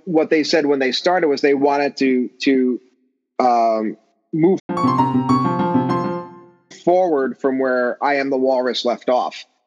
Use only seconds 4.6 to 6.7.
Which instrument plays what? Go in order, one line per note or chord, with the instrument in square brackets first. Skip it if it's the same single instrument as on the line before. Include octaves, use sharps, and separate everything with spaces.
[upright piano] F3
C#6
C3 C6
C3 A#5
C3
C3 C#6
F3
F3
C3
F3 C6
F3